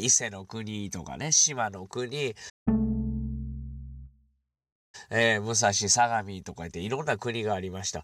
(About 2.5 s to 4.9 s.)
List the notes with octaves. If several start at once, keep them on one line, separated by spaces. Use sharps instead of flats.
C2 G#3 A3